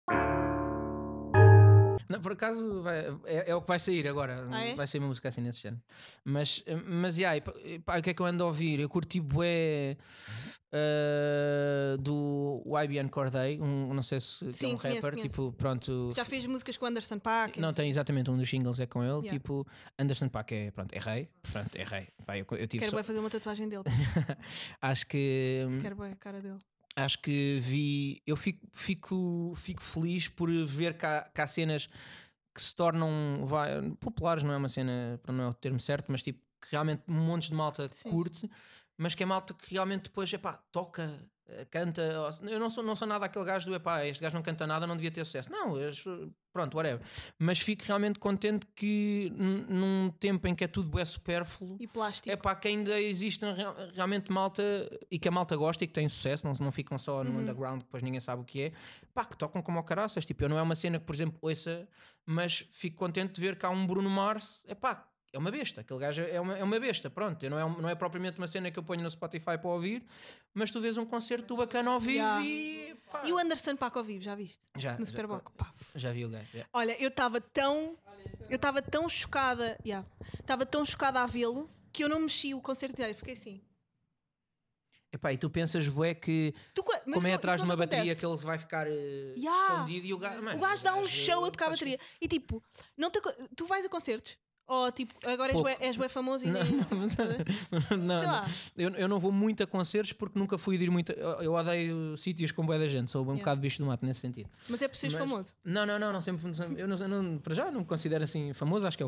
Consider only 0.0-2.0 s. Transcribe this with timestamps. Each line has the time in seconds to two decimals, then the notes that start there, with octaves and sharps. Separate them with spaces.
0.08 D2 A2 F4
1.34 G#2 D#4 G4 A4 G#5